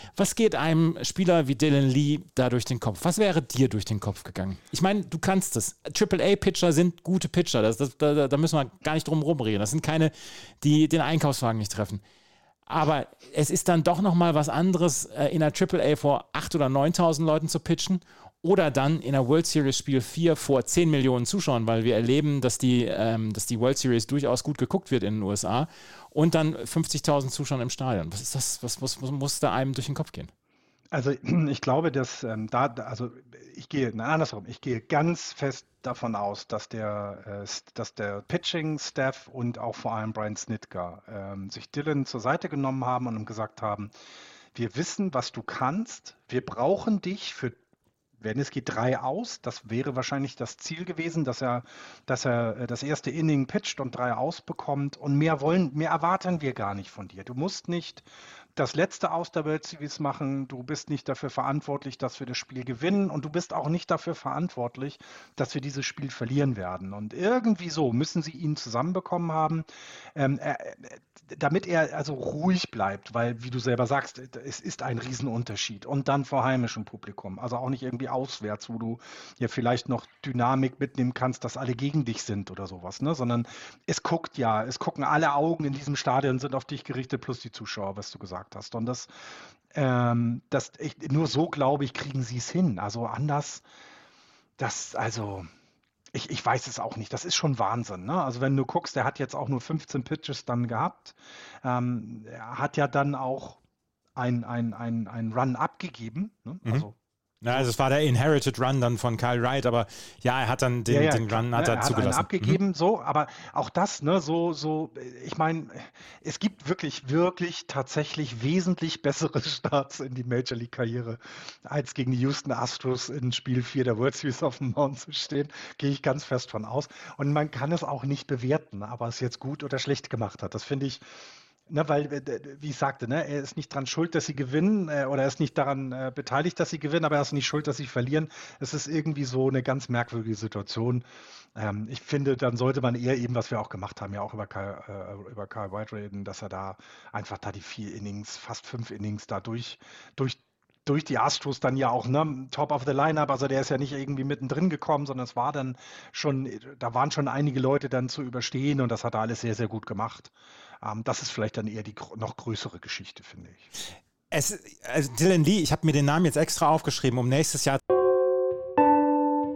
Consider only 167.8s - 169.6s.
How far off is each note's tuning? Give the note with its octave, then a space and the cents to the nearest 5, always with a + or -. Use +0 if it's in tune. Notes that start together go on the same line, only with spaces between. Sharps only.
F#4 +15 C5 +0
D4 +0 B4 +25 A5 +5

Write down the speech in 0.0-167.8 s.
Was geht einem Spieler wie Dylan Lee da durch den Kopf? Was wäre dir durch den Kopf gegangen? Ich meine, du kannst es. AAA-Pitcher sind gute Pitcher. Das, das, da, da müssen wir gar nicht drum rumreden. Das sind keine, die den Einkaufswagen nicht treffen. Aber es ist dann doch nochmal was anderes, äh, in der AAA vor 8.000 oder 9.000 Leuten zu pitchen oder dann in der World Series Spiel 4 vor 10 Millionen Zuschauern, weil wir erleben, dass die, ähm, dass die World Series durchaus gut geguckt wird in den USA und dann 50.000 Zuschauer im Stadion. Was ist das? Was, was, was muss da einem durch den Kopf gehen? Also ich glaube, dass ähm, da, also ich gehe, na, andersrum, ich gehe ganz fest davon aus, dass der, äh, der Pitching-Staff und auch vor allem Brian Snitker ähm, sich Dylan zur Seite genommen haben und gesagt haben, wir wissen, was du kannst, wir brauchen dich für werden. Es geht drei aus. Das wäre wahrscheinlich das Ziel gewesen, dass er, dass er äh, das erste Inning pitcht und drei ausbekommt. Und mehr wollen, mehr erwarten wir gar nicht von dir. Du musst nicht das letzte aus der World Series machen. Du bist nicht dafür verantwortlich, dass wir das Spiel gewinnen und du bist auch nicht dafür verantwortlich, dass wir dieses Spiel verlieren werden. Und irgendwie so müssen sie ihn zusammenbekommen haben, ähm, äh, damit er also ruhig bleibt, weil, wie du selber sagst, es ist ein Riesenunterschied. Und dann vor heimischem Publikum. Also auch nicht irgendwie auswärts, wo du ja vielleicht noch Dynamik mitnehmen kannst, dass alle gegen dich sind oder sowas, ne? Sondern es guckt ja, es gucken alle Augen in diesem Stadion sind auf dich gerichtet, plus die Zuschauer, was du gesagt gesagt hast. Und das, ähm, das ich, nur so, glaube ich, kriegen sie es hin. Also anders, das, also, ich, ich weiß es auch nicht. Das ist schon Wahnsinn. Ne? Also wenn du guckst, der hat jetzt auch nur 15 Pitches dann gehabt. Ähm, er hat ja dann auch ein, ein, ein, ein Run abgegeben. Ne? Mhm. Also ja, also es war der Inherited Run dann von Kyle Wright, aber ja, er hat dann den, ja, ja, den Run hat er, er hat zugelassen. abgegeben, mhm. so, aber auch das, ne, so, so, ich meine, es gibt wirklich, wirklich tatsächlich wesentlich bessere Starts in die Major League Karriere, als gegen die Houston Astros in Spiel 4 der World Series auf dem Mount zu stehen, gehe ich ganz fest von aus. Und man kann es auch nicht bewerten, aber es jetzt gut oder schlecht gemacht hat. Das finde ich, Ne, weil, äh, wie ich sagte, ne, er ist nicht daran schuld, dass sie gewinnen äh, oder er ist nicht daran äh, beteiligt, dass sie gewinnen, aber er ist nicht schuld, dass sie verlieren. Es ist irgendwie so eine ganz merkwürdige Situation. Ähm, ich finde, dann sollte man eher eben, was wir auch gemacht haben, ja auch über Kyle, äh, über Kyle White reden, dass er da einfach da die vier Innings, fast fünf Innings da durch, durch durch die Astros dann ja auch ne, Top of the Lineup, also der ist ja nicht irgendwie mittendrin gekommen, sondern es war dann schon, da waren schon einige Leute dann zu überstehen und das hat er alles sehr, sehr gut gemacht. Ähm, das ist vielleicht dann eher die noch größere Geschichte, finde ich. Es, also Dylan Lee, ich habe mir den Namen jetzt extra aufgeschrieben, um nächstes Jahr